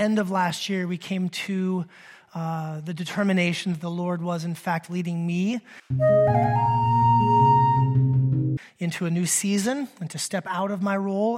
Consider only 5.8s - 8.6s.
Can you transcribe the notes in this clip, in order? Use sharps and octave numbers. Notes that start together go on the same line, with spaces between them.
C3
D#5
G#3
A#2 G#5
F5
A#2 G#5
A#5
A#2
A#2
A#2
G#3
C3
C3
C3
C3
C3
D#3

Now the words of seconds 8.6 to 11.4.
into a new season and to step out of my role